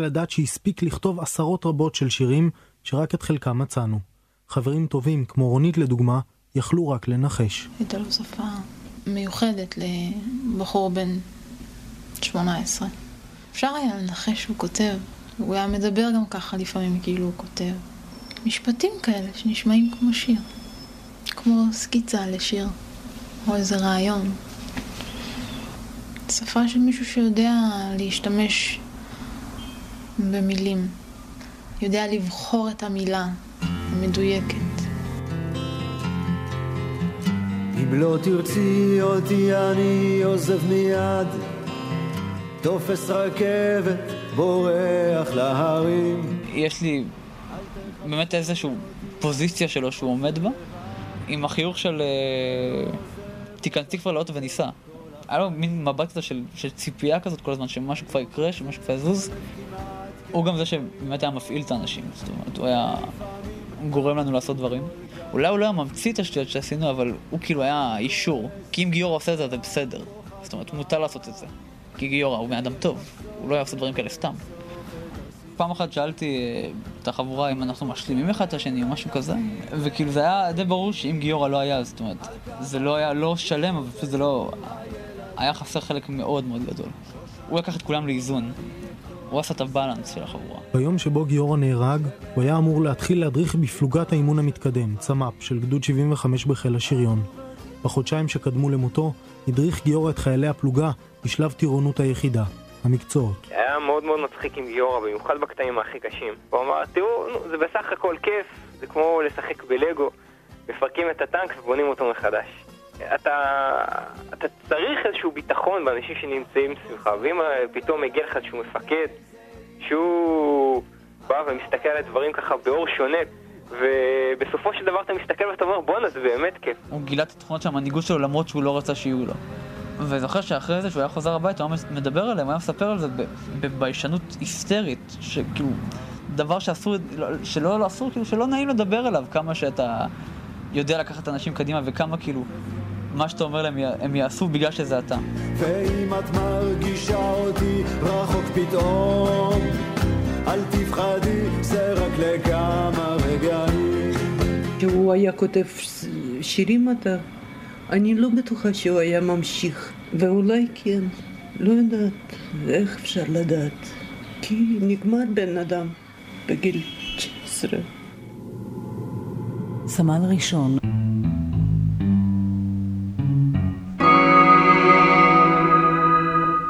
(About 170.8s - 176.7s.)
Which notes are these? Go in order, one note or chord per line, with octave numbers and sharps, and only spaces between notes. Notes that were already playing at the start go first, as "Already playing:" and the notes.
A2
E2
G#1
G2
C#3
F#2
E3 F#3 C#4 E4 B4 C#6 D#6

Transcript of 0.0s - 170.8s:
לדעת שהספיק לכתוב עשרות רבות של שירים שרק את חלקם מצאנו. חברים טובים, כמו רונית לדוגמה, יכלו רק לנחש. הייתה לו שפה מיוחדת לבחור בן 18. אפשר היה לנחש שהוא כותב, הוא היה מדבר גם ככה לפעמים כאילו הוא כותב. משפטים כאלה שנשמעים כמו שיר. כמו סקיצה לשיר, או איזה רעיון. שפה של מישהו שיודע להשתמש במילים. יודע לבחור את המילה המדויקת. אם לא תרצי אותי אני עוזב מיד, תופס רכבת בורח להרים. יש לי באמת איזושהי פוזיציה שלו שהוא עומד בה, עם החיוך של אה, תיכנסי כבר לאוטו וניסע. היה לו מין מבט כזה של, של ציפייה כזאת כל הזמן, שמשהו כבר יקרה, שמשהו כבר יזוז. הוא גם זה שבאמת היה מפעיל את האנשים, זאת אומרת, הוא היה גורם לנו לעשות דברים. אולי הוא לא היה ממציא את השטויות שעשינו, אבל הוא כאילו היה אישור. כי אם גיורא עושה את זה, זה בסדר. זאת אומרת, מותר לעשות את זה. כי גיורא הוא בן אדם טוב, הוא לא היה עושה דברים כאלה סתם. פעם אחת שאלתי אה, את החבורה אם אנחנו משלימים אחד את השני או משהו כזה, וכאילו זה היה די ברור שאם גיורא לא היה, זאת אומרת, זה לא היה לא שלם, אבל פשוט זה לא... היה חסר חלק מאוד מאוד גדול. הוא לקח את כולם לאיזון. הוא עשה את הבלנס של החבורה. ביום שבו גיורא נהרג, הוא היה אמור להתחיל להדריך בפלוגת האימון המתקדם, צמ"פ, של גדוד 75 בחיל השריון. בחודשיים שקדמו למותו, הדריך גיורא את חיילי הפלוגה בשלב טירונות היחידה, המקצועות. היה מאוד מאוד מצחיק עם גיורא, במיוחד בקטעים הכי קשים. הוא אמר, תראו, זה בסך הכל כיף, זה כמו לשחק בלגו, מפרקים את הטנק ובונים אותו מחדש. אתה, אתה צריך איזשהו ביטחון באנשים שנמצאים סביבך, ואם פתאום מגיע לך איזשהו מפקד, שהוא בא ומסתכל על הדברים ככה באור שונה, ובסופו של דבר אתה מסתכל ואתה אומר, בואנה, זה באמת כיף. הוא גילה את התכונות של המנהיגות שלו למרות שהוא לא רצה שיהיו לו. וזוכר שאחרי זה, שהוא היה חוזר הביתה, הוא היה מדבר עליהם, הוא היה מספר על זה בביישנות היסטרית, שכאילו, דבר שאסור, שלא לא אסור, כאילו, שלא נעים לדבר עליו, כמה שאתה יודע לקחת אנשים קדימה, וכמה כאילו, מה שאתה אומר להם, הם יעשו בגלל שזה אתה. ואם את מרגישה אותי רחוק פתאום, אל תפחדי, זה רק רגעים. כותב שירים אתה, אני לא בטוחה שהוא היה ממשיך, ואולי כן, לא יודעת, איך אפשר לדעת? כי נגמר בן אדם בגיל 19. סמל ראשון